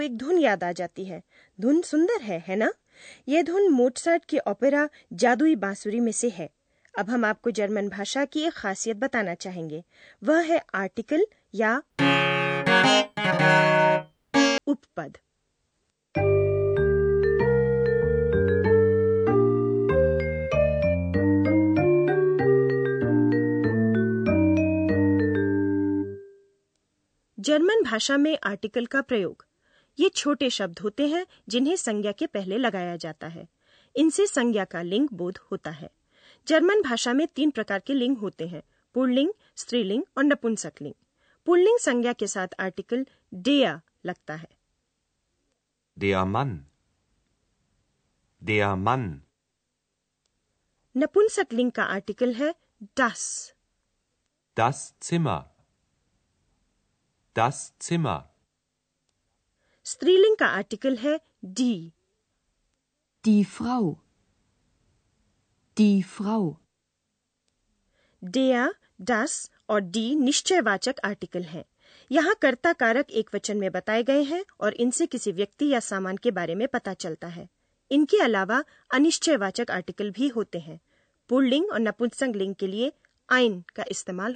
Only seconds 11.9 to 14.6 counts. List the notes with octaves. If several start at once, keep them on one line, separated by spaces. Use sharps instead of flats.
C#3 F3
F#3 A#3
G#3 C4
G#3
F#3
F3
D#3 F#3
A#3 C#4